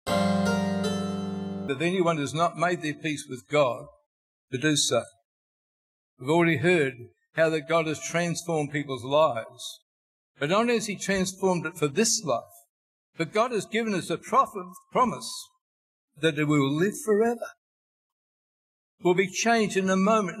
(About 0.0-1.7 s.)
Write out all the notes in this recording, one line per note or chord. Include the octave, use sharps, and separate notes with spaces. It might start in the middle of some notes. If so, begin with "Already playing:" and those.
G2 D3 F3 C5
A#4
A4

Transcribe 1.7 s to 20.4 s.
if anyone has not made their peace with God to do so. We've already heard how that God has transformed people's lives. But not only has He transformed it for this life, but God has given us a promise that we will live forever. We'll be changed in a moment,